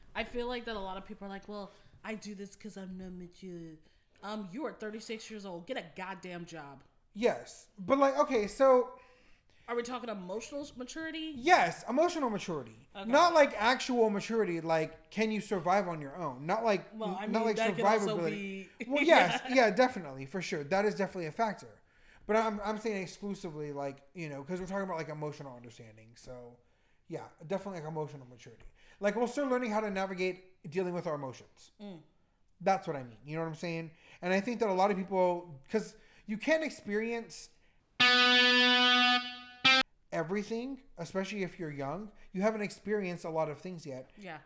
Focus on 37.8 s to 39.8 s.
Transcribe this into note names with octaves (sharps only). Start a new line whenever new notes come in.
B3
C4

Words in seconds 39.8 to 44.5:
everything, especially if you're young. You haven't experienced a lot of things yet, Yeah.